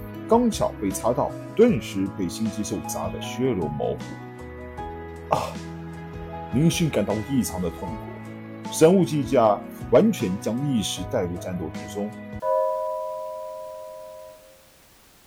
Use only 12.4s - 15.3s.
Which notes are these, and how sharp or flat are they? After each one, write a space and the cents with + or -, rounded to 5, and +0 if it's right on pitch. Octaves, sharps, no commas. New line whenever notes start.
C5 +20 D#5 +5 B5 +0